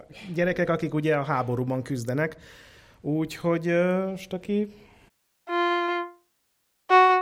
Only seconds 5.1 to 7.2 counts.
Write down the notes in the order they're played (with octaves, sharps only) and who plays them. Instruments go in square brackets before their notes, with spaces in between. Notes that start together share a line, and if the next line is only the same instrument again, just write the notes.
[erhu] F4
F#4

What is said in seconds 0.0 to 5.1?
gyerekek, akik ugye a háborúban küzdenek. Úgyhogy, Staki,